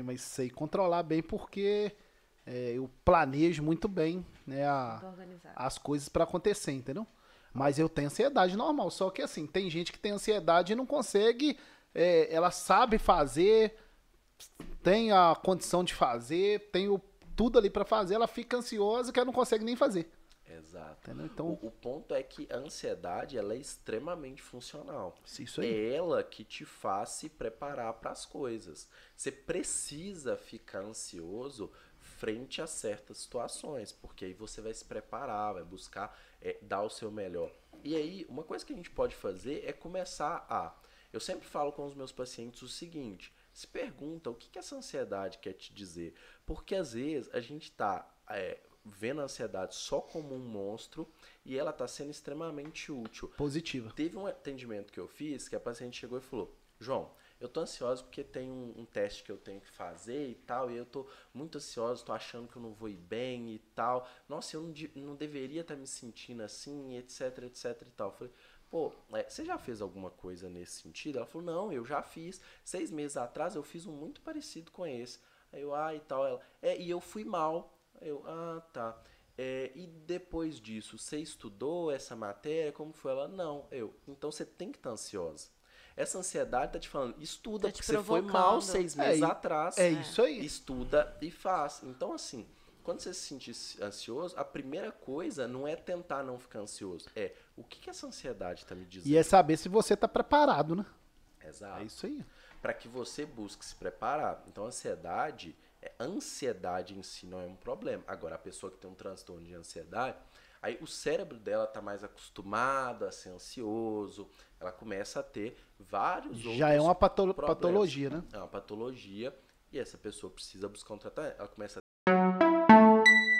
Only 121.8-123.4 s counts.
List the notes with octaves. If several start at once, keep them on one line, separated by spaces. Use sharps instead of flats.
F#3
E4
A3
B6